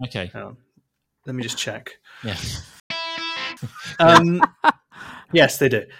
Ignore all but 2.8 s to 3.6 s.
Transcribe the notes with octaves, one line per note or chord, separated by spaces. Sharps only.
E4
E4
C4